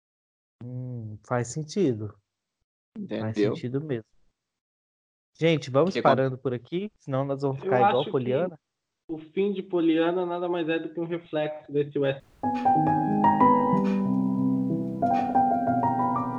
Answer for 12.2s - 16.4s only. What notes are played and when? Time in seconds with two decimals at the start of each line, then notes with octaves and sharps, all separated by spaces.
12.43 B3 G#5
12.65 G5
12.75 D#3
12.87 G#5
13.07 G#3
13.24 A#5
13.40 B3 B5
13.73 G3
14.05 C3
14.37 C3
14.70 E3
15.02 B3 F5
15.10 G5
15.19 F#5
15.29 F#5
15.35 B3 G5
15.51 F5
15.67 B2 F5
15.83 A#5
15.99 B3 B5
16.16 D6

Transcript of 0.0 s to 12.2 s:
Hum, faz sentido. Entendeu? Faz sentido mesmo. Gente, vamos parando por aqui, senão nós vamos ficar Eu igual Poliana. O fim de Poliana nada mais é do que um reflexo desse,